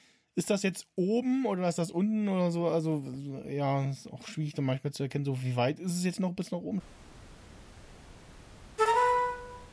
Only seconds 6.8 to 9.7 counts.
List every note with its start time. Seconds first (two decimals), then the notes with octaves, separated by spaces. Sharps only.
8.79 A4
8.87 A#5
8.95 B4